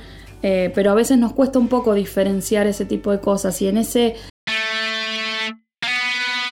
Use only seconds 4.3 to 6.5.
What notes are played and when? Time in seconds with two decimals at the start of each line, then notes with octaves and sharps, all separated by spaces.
4.48 A3
5.83 A#3
5.87 B3